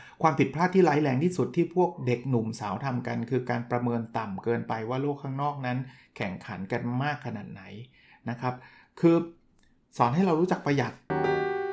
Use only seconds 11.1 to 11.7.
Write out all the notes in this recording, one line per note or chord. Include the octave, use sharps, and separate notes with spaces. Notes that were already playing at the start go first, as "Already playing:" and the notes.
Already playing: D#2 D#3 F#3 A#3 C#4 F#4 G4
G4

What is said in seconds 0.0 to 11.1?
ความผิดพลาดที่ร้ายแรงที่สุดที่พวกเด็กหนุ่มสาวทำกัน คือการประเมินต่ำเกินไปว่าโลกข้างนอกนั้นแข่งขันกันมากขนาดไหนนะครับคือสอนให้เรารู้จักประหยัด